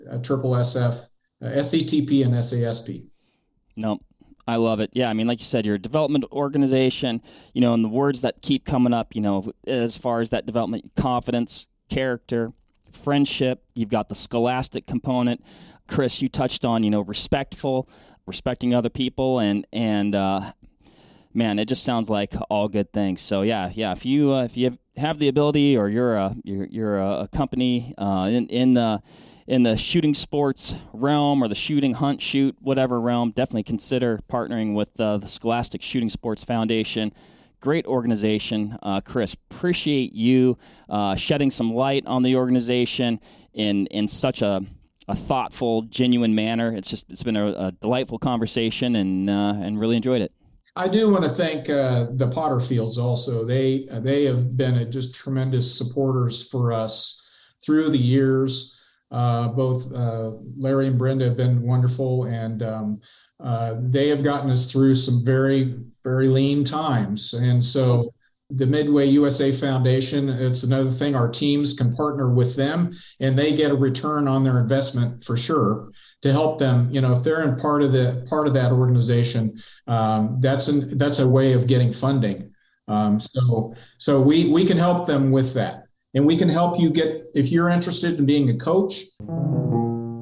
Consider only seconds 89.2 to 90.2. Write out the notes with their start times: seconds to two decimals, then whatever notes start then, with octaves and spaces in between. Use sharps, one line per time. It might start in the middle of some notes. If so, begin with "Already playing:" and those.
Already playing: G#2
89.29 E3
89.37 C#3
89.43 D#3
89.53 B2
89.62 A#2
89.73 A#2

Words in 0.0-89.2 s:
uh, triple sf uh, sctp and sasp no I love it. Yeah, I mean, like you said, you're a development organization, you know, and the words that keep coming up, you know, as far as that development, confidence, character, friendship, you've got the scholastic component. Chris, you touched on, you know, respectful, respecting other people, and and uh, man, it just sounds like all good things. So yeah, yeah. If you uh, if you have, the ability, or you're a you're, you're a company uh, in in the in the shooting sports realm or the shooting hunt shoot whatever realm, definitely consider partnering with uh, the Scholastic Shooting Sports Foundation great organization. Uh, Chris, appreciate you uh, shedding some light on the organization in in such a a thoughtful, genuine manner. It's just it's been a, a delightful conversation and uh, and really enjoyed it. I do want to thank uh, the Potterfields also. They they have been just tremendous supporters for us through the years. Uh, both uh, Larry and Brenda have been wonderful, and um, uh, they have gotten us through some very very lean times. And so the Midway USA Foundation. It's another thing. Our teams can partner with them and they get a return on their investment for sure to help them. You know, if they're in part of the part of that organization, um, that's an that's a way of getting funding. Um, so so we we can help them with that, and we can help you get if you're interested in being a coach